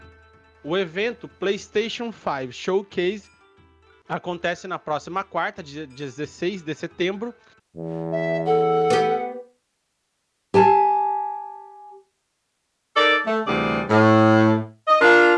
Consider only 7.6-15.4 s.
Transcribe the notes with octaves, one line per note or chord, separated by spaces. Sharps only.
E2
E5
A4 F#5
B3 G4
G4 G#5 A5
D#4 A4 A#4 D5
A3
D2 C3 E3 G3 G#4 D5
A2
D#5
D4 F4 A#4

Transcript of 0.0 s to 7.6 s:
O evento PlayStation 5 Showcase acontece na próxima quarta, dia 16 de setembro,